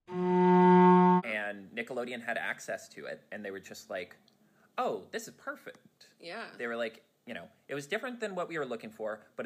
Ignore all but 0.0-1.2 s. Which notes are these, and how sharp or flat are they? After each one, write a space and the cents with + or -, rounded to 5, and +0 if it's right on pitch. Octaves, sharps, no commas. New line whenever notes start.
F#3 -40